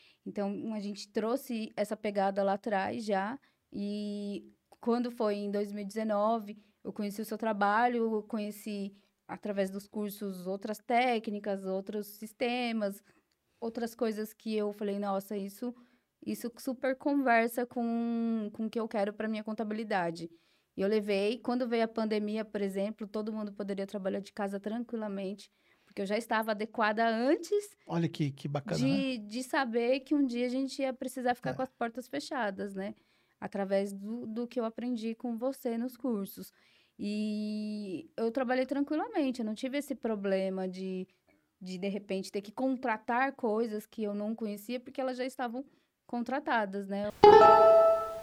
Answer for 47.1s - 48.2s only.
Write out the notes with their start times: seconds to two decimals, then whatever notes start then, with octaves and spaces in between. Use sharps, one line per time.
47.24 G#4
47.32 A4
47.41 E5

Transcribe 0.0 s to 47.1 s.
Então, a gente trouxe essa pegada lá atrás já. E quando foi em 2019, eu conheci o seu trabalho, conheci através dos cursos outras técnicas, outros sistemas, outras coisas que eu falei, nossa, isso isso super conversa com, com o que eu quero para minha contabilidade. E eu levei, quando veio a pandemia, por exemplo, todo mundo poderia trabalhar de casa tranquilamente, porque eu já estava adequada antes. Olha que, que bacana. De, né? de saber que um dia a gente ia precisar ficar é. com as portas fechadas, né? Através do, do que eu aprendi com você nos cursos. E eu trabalhei tranquilamente, eu não tive esse problema de de de repente ter que contratar coisas que eu não conhecia porque elas já estavam contratadas, né?